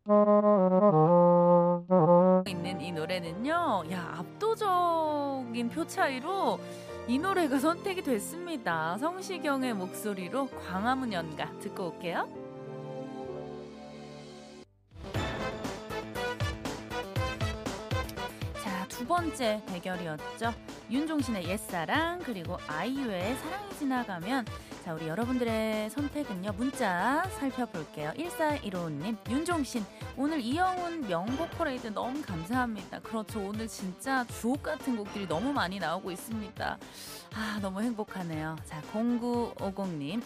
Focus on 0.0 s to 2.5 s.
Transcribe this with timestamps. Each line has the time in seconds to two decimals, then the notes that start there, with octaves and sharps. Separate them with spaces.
0.09 G#3
0.26 G#3
0.42 G#3
0.58 F#3
0.69 F#3
0.80 G#3
0.91 D#3
1.07 F3
1.91 F#3
2.00 D#3
2.06 F3
2.23 F#3